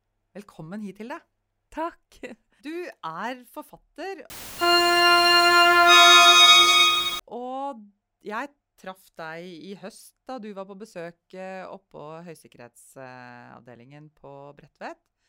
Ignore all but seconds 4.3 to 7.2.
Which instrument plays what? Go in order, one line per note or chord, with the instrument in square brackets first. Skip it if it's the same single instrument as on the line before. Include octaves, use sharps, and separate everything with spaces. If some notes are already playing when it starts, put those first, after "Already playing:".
[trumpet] F4 [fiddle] F6
[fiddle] C#6 D#6